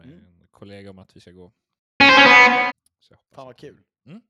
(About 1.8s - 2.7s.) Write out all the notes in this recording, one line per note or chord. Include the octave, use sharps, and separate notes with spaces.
C#4
C5
C#4
B3